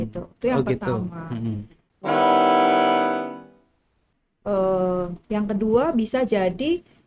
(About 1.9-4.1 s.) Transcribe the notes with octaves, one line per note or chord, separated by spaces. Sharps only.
D#3 G3 B3 C#4 E4